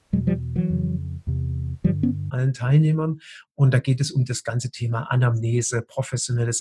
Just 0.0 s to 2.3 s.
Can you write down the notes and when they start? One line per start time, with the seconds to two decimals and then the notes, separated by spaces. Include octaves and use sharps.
0.13 E2 B2 F#3 G#3
0.27 F3 G3
0.56 E3 F#3
0.70 F2 C#3
1.27 E2 C3
1.84 G2 D3 F3 G3
2.03 B3 C#4